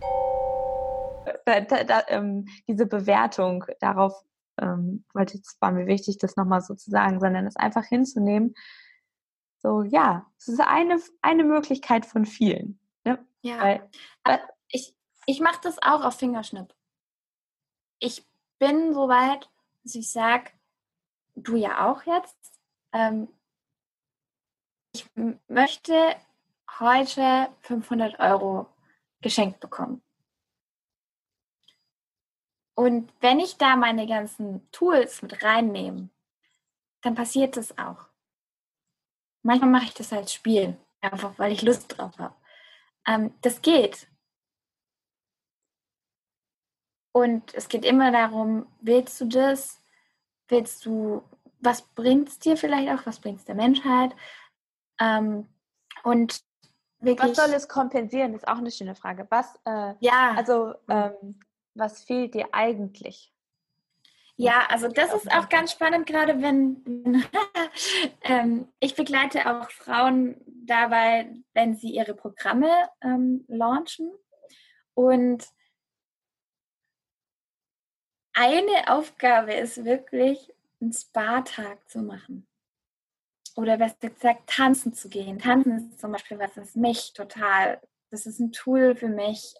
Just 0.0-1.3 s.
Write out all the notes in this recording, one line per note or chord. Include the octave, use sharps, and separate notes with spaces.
C5 C#5 G5 A5 A#5